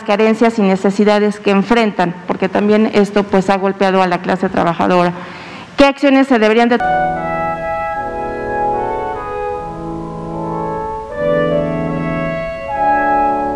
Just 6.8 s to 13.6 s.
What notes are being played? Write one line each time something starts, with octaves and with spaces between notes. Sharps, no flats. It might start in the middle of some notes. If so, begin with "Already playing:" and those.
Already playing: F#2 E3 B3 D5 F#5
E5 G#5
E5 G#5
B2 G#3 C#4 E4 E5 G#5
F#4 A4
G#4 B4
A2 E3 G#3 C#4 E4
A4 C#5
E2 D3 A3 B4 D5
C#5 E5
C#5 E5
D2 D3 F#3 E5 G#5